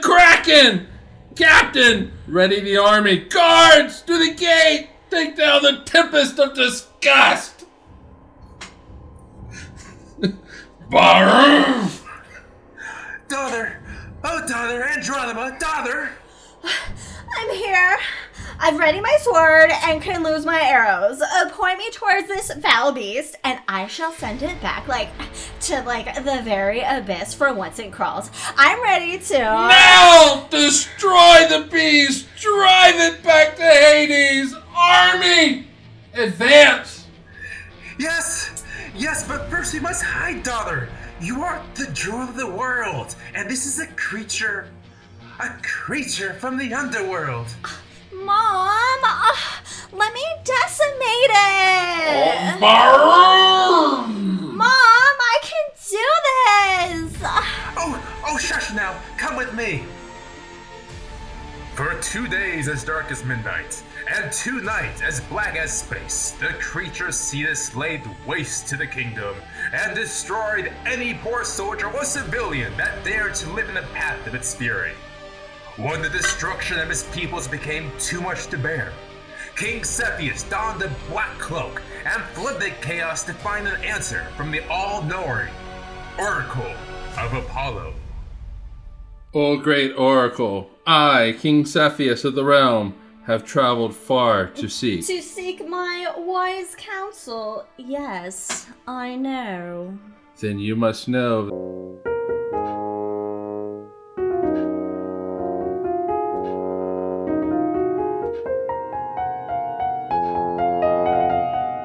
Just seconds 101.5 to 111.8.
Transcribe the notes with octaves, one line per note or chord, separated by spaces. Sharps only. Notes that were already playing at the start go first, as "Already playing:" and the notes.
Already playing: F#2 C5
A#4
A#4
G#2 G#4
F#4
F4
F#2 D#4
F4
F#4
F4
G#4
F#2
D#4
D#4
F4
F#4
G#4
A#4
C5
A#5
G#5
F#5
F5
F#5
F2 G#5
G#5
F5
D#5
F#5
F5
F#5
F5
F#5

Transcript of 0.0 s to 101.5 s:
Kraken! Captain, ready the army. Guards, to the gate! Take down the tempest of disgust! Barum! Daughter! Oh, daughter, Andronima, daughter! I'm here. I've ready my sword and can lose my arrows. Uh, point me towards this foul beast, and I shall send it back, like to like the very abyss for once it crawls. I'm ready to. Now! Destroy the beast! Drive it back to Hades! Army! Advance! Yes! Yes, but first we must hide, daughter! You are the jewel of the world, and this is a creature. A creature from the underworld. Mom, uh, let me decimate it. Barum! Mom, I can do this. Oh, oh, shush now! Come with me! For two days as dark as midnight, and two nights as black as space, the creature Cetus laid waste to the kingdom and destroyed any poor soldier or civilian that dared to live in the path of its fury. When the destruction of his peoples became too much to bear, King Cepheus donned a black cloak and fled the chaos to find an answer from the all-knowing Oracle of Apollo. O great oracle, I, King Cepheus of the realm, have traveled far to seek. To seek my wise counsel. Yes, I know. Then you must know